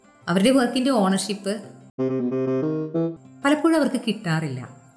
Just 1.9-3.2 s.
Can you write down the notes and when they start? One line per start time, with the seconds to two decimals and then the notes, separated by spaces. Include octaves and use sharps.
1.99 C3
2.10 C3
2.20 B2
2.31 C3
2.47 C3
2.62 D#3
2.94 E3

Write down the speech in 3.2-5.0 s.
പലപ്പോഴും അവർക്ക് കിട്ടാറില്ല.